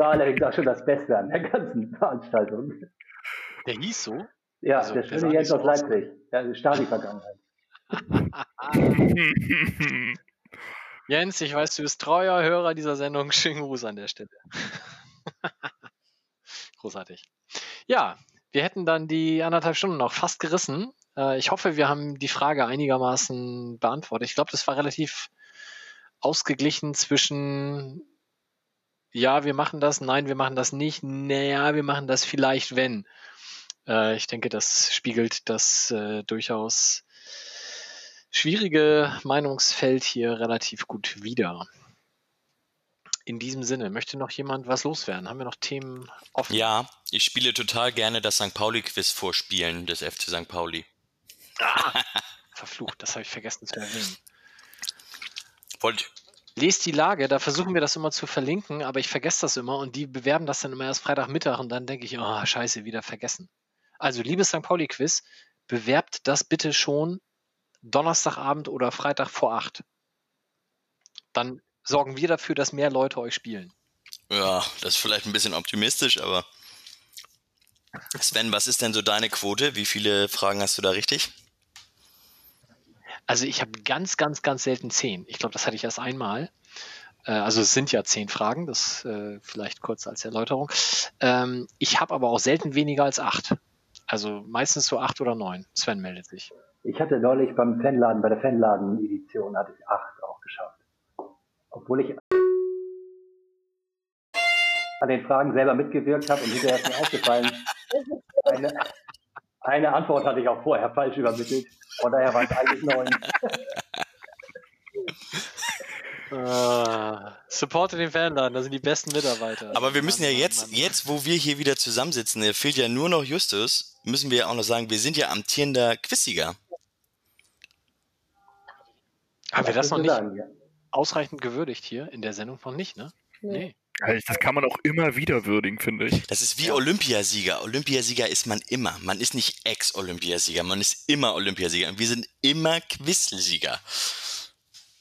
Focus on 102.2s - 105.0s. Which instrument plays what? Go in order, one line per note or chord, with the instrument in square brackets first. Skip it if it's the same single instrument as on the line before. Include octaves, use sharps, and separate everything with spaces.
[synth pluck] F#4
[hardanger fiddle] F5